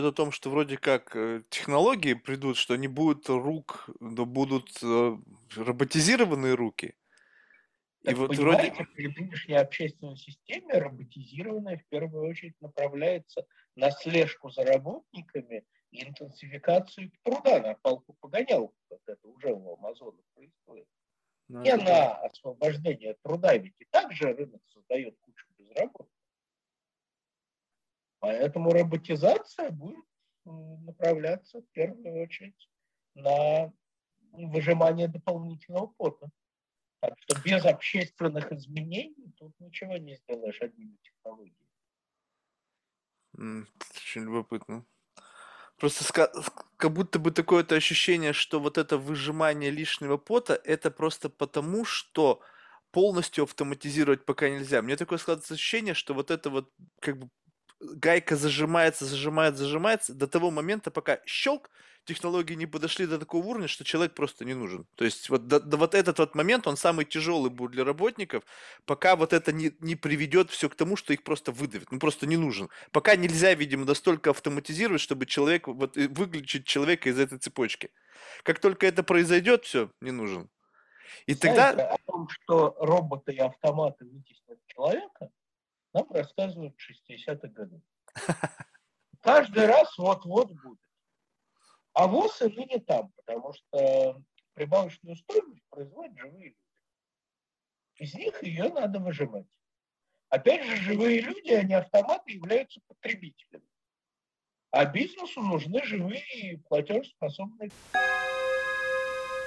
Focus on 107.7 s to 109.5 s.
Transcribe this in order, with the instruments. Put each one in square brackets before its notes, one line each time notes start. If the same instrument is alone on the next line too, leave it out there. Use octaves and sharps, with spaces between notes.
[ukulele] G4 F#5 [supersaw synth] C5 D#6 [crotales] G#6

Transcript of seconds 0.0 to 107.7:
о том, что вроде как э, технологии придут, что не будет рук, но будут э, роботизированные руки. И вот вроде... при нынешней общественной системе роботизированная в первую очередь направляется на слежку за работниками и интенсификацию труда, на палку погонял. Вот это уже у Амазона происходит. Ну, не на освобождение труда, ведь и также рынок создает кучу безработных. Поэтому роботизация будет направляться в первую очередь на выжимание дополнительного пота. Так что без общественных изменений тут ничего не сделаешь одними технологиями. Очень любопытно. Просто как будто бы такое-то ощущение, что вот это выжимание лишнего пота, это просто потому, что полностью автоматизировать пока нельзя. Мне такое складывается ощущение, что вот это вот как бы гайка зажимается, зажимается, зажимается до того момента, пока щелк, технологии не подошли до такого уровня, что человек просто не нужен. То есть вот, до вот этот вот момент, он самый тяжелый будет для работников, пока вот это не, не приведет все к тому, что их просто выдавит, ну просто не нужен. Пока нельзя, видимо, настолько автоматизировать, чтобы человек, вот выключить человека из этой цепочки. Как только это произойдет, все, не нужен. И Знаете, тогда... о том, что роботы и автоматы вытеснят человека, нам рассказывают в 60-х годах. Каждый раз вот-вот будет. А ВОЗ и не там, потому что прибавочную стоимость производят живые люди. Из них ее надо выжимать. Опять же, живые люди, они автоматы являются потребителями. А бизнесу нужны живые платежеспособные